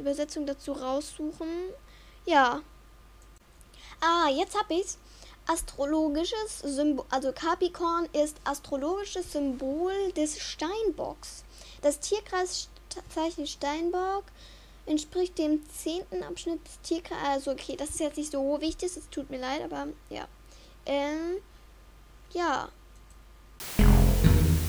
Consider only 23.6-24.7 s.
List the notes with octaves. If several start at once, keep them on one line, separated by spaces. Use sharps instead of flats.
F1 C2 G#3
E2 D#3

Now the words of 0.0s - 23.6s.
Übersetzung dazu raussuchen. Ja. Ah, jetzt hab ich's. Astrologisches Symbol, also Capricorn ist astrologisches Symbol des Steinbocks. Das Tierkreiszeichen Steinbock entspricht dem zehnten Abschnitt des Tierkreises. Also, okay, das ist jetzt nicht so wichtig, es tut mir leid, aber ja. Ähm, ja.